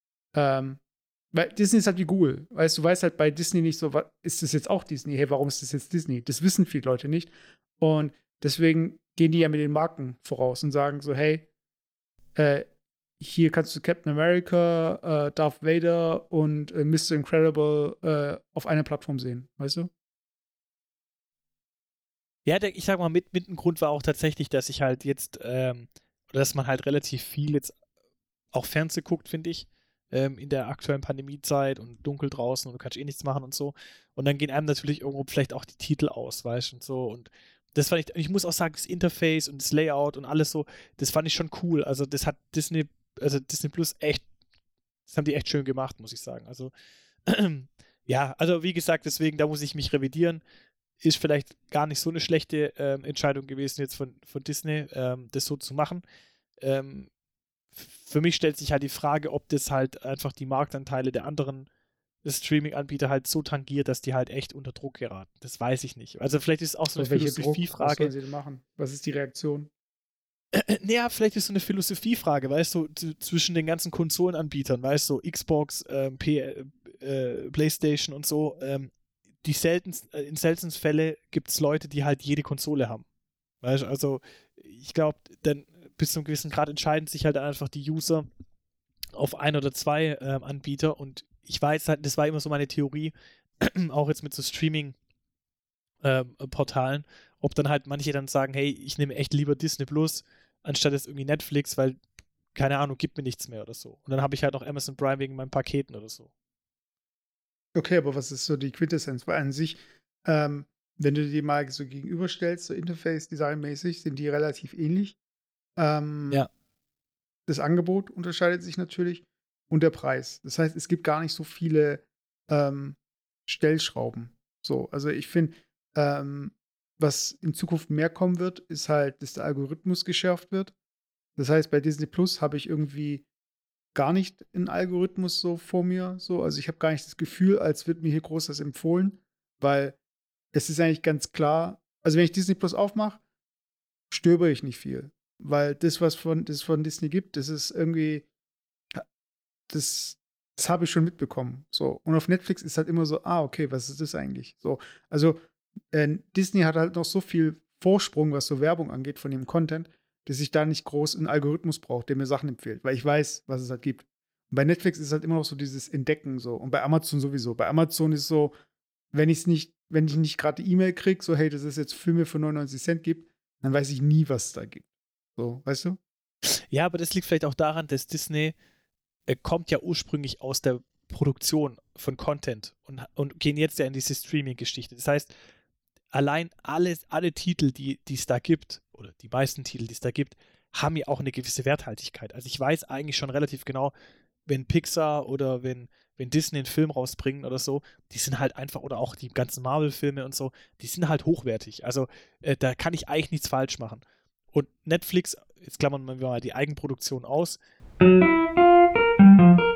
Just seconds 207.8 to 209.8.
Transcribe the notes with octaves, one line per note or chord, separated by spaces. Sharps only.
F#3
E4
F4
A#4
G3
F3
A#4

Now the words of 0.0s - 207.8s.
ähm, weil Disney ist halt wie Google. Weißt du, weißt halt bei Disney nicht so, was, ist das jetzt auch Disney? Hey, warum ist das jetzt Disney? Das wissen viele Leute nicht. Und deswegen gehen die ja mit den Marken voraus und sagen so, hey, äh, hier kannst du Captain America, äh, Darth Vader und äh, Mr. Incredible äh, auf einer Plattform sehen, weißt du? Ja, der, ich sag mal, mit, mit ein Grund war auch tatsächlich, dass ich halt jetzt, ähm, dass man halt relativ viel jetzt auch Fernseh guckt, finde ich ähm, in der aktuellen Pandemiezeit und dunkel draußen und du kannst eh nichts machen und so. Und dann gehen einem natürlich irgendwo vielleicht auch die Titel aus, weißt du, und so. Und das fand ich, ich muss auch sagen, das Interface und das Layout und alles so, das fand ich schon cool. Also das hat Disney, also Disney Plus echt, das haben die echt schön gemacht, muss ich sagen. Also ja, also wie gesagt, deswegen, da muss ich mich revidieren. Ist vielleicht gar nicht so eine schlechte ähm, Entscheidung gewesen jetzt von, von Disney, ähm, das so zu machen. Ähm, für mich stellt sich halt die Frage, ob das halt einfach die Marktanteile der anderen Streaming-Anbieter halt so tangiert, dass die halt echt unter Druck geraten. Das weiß ich nicht. Also vielleicht ist es auch so eine Philosophiefrage. Was sollen sie denn machen? Was ist die Reaktion? naja, vielleicht ist so eine Philosophiefrage, weißt du, zwischen den ganzen Konsolenanbietern, weißt du, Xbox, ähm, äh, PlayStation und so. Ähm, die seltenst, äh, in seltensten Fälle gibt es Leute, die halt jede Konsole haben. Weißt du, also ich glaube, dann bis zu einem gewissen Grad entscheiden sich halt einfach die User auf ein oder zwei ähm, Anbieter und ich weiß halt, das war immer so meine Theorie, auch jetzt mit so Streaming ähm, Portalen, ob dann halt manche dann sagen, hey, ich nehme echt lieber Disney Plus anstatt jetzt irgendwie Netflix, weil keine Ahnung, gibt mir nichts mehr oder so. Und dann habe ich halt noch Amazon Prime wegen meinen Paketen oder so. Okay, aber was ist so die Quintessenz? Weil an sich, ähm, wenn du die mal so gegenüberstellst, so Interface-Design-mäßig, sind die relativ ähnlich. Ähm, ja. Das Angebot unterscheidet sich natürlich und der Preis. Das heißt, es gibt gar nicht so viele ähm, Stellschrauben. So, also ich finde, ähm, was in Zukunft mehr kommen wird, ist halt, dass der Algorithmus geschärft wird. Das heißt, bei Disney Plus habe ich irgendwie gar nicht einen Algorithmus so vor mir. So, also ich habe gar nicht das Gefühl, als wird mir hier groß das empfohlen, weil es ist eigentlich ganz klar. Also wenn ich Disney Plus aufmache, stöbe ich nicht viel weil das, was von, das von Disney gibt, das ist irgendwie, das, das habe ich schon mitbekommen. So. Und auf Netflix ist halt immer so, ah, okay, was ist das eigentlich? So. Also, äh, Disney hat halt noch so viel Vorsprung, was so Werbung angeht von dem Content, dass ich da nicht groß einen Algorithmus brauche, der mir Sachen empfiehlt, weil ich weiß, was es halt gibt. Und bei Netflix ist halt immer noch so dieses Entdecken so. Und bei Amazon sowieso. Bei Amazon ist so, wenn ich es nicht, wenn ich nicht gerade E-Mail kriege, so, hey, das ist jetzt Filme für 99 Cent gibt, dann weiß ich nie, was es da gibt. So, weißt du? Ja, aber das liegt vielleicht auch daran, dass Disney äh, kommt ja ursprünglich aus der Produktion von Content und, und gehen jetzt ja in diese Streaming-Geschichte. Das heißt, allein alles, alle Titel, die es da gibt, oder die meisten Titel, die es da gibt, haben ja auch eine gewisse Werthaltigkeit. Also ich weiß eigentlich schon relativ genau, wenn Pixar oder wenn, wenn Disney einen Film rausbringen oder so, die sind halt einfach, oder auch die ganzen Marvel-Filme und so, die sind halt hochwertig. Also äh, da kann ich eigentlich nichts falsch machen. Und Netflix, jetzt klammern wir mal die Eigenproduktion aus,